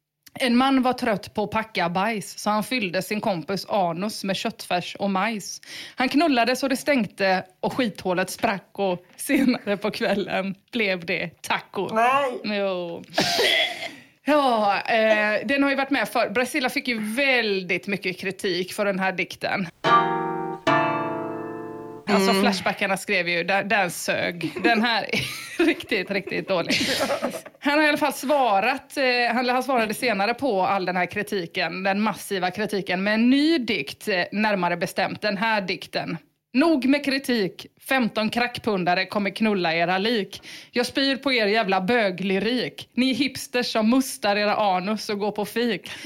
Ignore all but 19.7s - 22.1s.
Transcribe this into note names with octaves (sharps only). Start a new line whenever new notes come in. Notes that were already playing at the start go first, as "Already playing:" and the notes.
E3 F#3 A#3 G4
A#2 D3 E3 E4